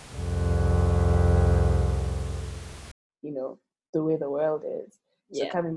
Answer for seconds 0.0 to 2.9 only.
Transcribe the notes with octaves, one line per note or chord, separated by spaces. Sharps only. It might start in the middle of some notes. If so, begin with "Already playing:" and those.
C2 F2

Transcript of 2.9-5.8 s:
you know, the way the world is. So Yeah. coming